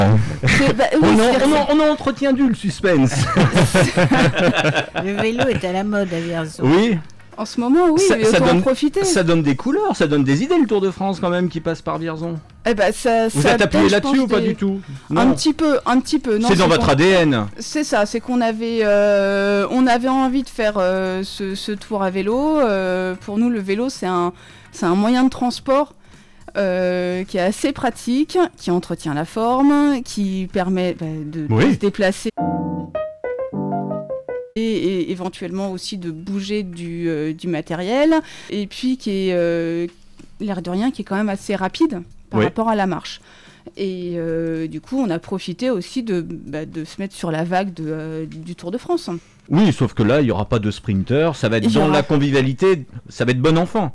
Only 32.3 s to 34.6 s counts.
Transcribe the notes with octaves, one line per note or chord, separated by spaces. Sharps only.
F2 D#3 B3 D4 F5
D#5
B4
C5
D3 G3 B3 D4
F5
D#5
C5
B4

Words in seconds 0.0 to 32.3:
hein. Bah, oui, on, en, on, en, on en entretient du le suspense. Le vélo est à la mode à Vierzon. oui, En ce moment, oui, Ça- mais ça donne- en profiter. ça donne des couleurs, ça donne des idées le Tour de France quand même qui passe par Vierzon. Eh ben, ça, Vous ça êtes appuyé là-dessus ou pas des- du tout Un petit peu, un petit peu. C'est dans votre ADN. C'est ça, c'est qu'on avait, euh, on avait envie de faire euh, ce, ce tour à vélo. Euh, pour nous, le vélo, c'est un, c'est un moyen de transport euh, qui est assez pratique, qui entretient la forme, qui permet bah, de, se déplacer